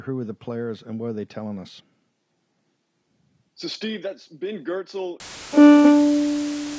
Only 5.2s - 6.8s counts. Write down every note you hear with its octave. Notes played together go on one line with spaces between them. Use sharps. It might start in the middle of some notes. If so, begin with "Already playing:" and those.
D4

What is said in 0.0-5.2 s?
Who were the players and what are they telling us? So, Steve, that's Ben Goertzel.